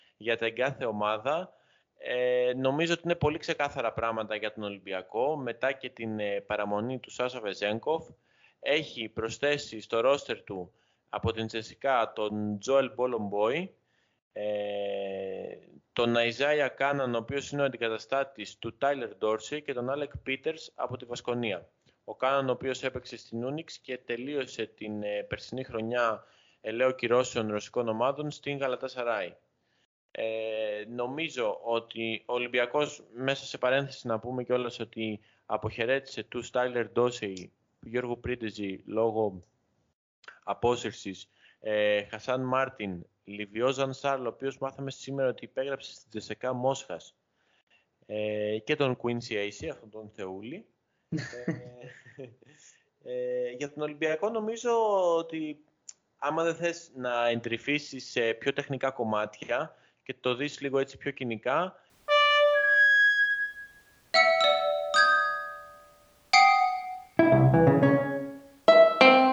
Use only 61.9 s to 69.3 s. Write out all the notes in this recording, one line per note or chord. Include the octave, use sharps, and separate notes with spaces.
D5
G#6
E5 F#5 E6 C#7
D5 E6
D#6 G6 G#6
F#5 G5 D#6 C7
E4
C2
E3
C#3
C#4
E5
C4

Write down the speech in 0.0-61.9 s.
για την κάθε ομάδα. Ε, νομίζω ότι είναι πολύ ξεκάθαρα πράγματα για τον Ολυμπιακό. Μετά και την ε, παραμονή του Σάσα Βεζέγκοφ έχει προσθέσει στο ρόστερ του από την Τσεσικά τον Τζόελ Μπόλομποϊ, ε, τον Αϊζάια Κάναν, ο οποίος είναι ο αντικαταστάτης του Τάιλερ Ντόρσι και τον Άλεκ Πίτερς από τη Βασκονία. Ο Κάναν, ο οποίος έπαιξε στην Ούνιξ και τελείωσε την ε, περσινή χρονιά ελαίου κυρώσεων ρωσικών ομάδων στην Γαλατά Σαράι. Ε, νομίζω ότι ο Ολυμπιακός, μέσα σε παρένθεση να πούμε κιόλας ότι αποχαιρέτησε του Στάιλερ Ντόσεϊ, Γιώργου Πρίντεζη λόγω απόσυρσης, ε, Χασάν Μάρτιν, Λιβιό Ζανσάρλ, ο οποίος μάθαμε σήμερα ότι υπέγραψε στην Τζεσεκά Μόσχας ε, και τον Quincy AC, αυτόν τον Θεούλη. ε, ε, για τον Ολυμπιακό νομίζω ότι άμα δεν θες να εντρυφήσεις σε πιο τεχνικά κομμάτια και το δεις λίγο έτσι πιο κοινικά,